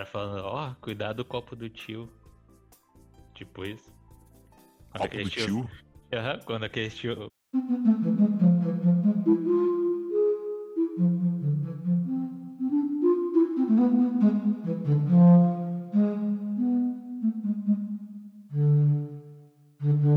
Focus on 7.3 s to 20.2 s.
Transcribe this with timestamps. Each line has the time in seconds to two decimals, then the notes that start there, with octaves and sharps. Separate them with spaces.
7.53 C4
7.68 B3
7.85 A3
8.01 E3
8.17 G#3
8.39 F3
8.61 E3
8.82 F3
9.03 G#3
9.26 E4
9.46 F4
10.11 G#4
10.76 E4
10.97 F3
11.19 F3
11.41 D3
11.62 E3
11.84 F3
12.05 C4
12.59 C4
12.70 D4
13.02 F4
13.34 E4
13.56 C4
13.68 A3
13.78 B3
13.99 B3
14.21 G#3
14.64 E3
14.85 D3
15.07 F3
15.93 G#3
16.57 B3
17.22 A3
17.43 G#3
17.66 G#3
18.51 D3
19.80 D3
20.00 D3